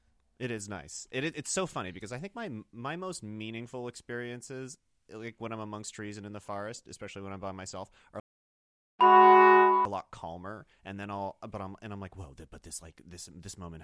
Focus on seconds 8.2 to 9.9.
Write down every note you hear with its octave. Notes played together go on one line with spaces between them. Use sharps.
G#3 F#4 B5